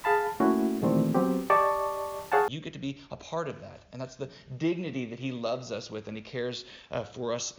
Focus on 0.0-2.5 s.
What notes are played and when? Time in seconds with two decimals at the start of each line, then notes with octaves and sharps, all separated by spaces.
0.04 G#4 F5 A5 B5
0.40 A3 A#3 C#4 E4 F#4
0.82 A#2 D#3 E3 G3 A3 C4
1.14 F#3 B3 C4 G4
1.50 G4 D5 D#5 A5 C#6
2.32 G#4 C#5 F5 F#5 G#5 A5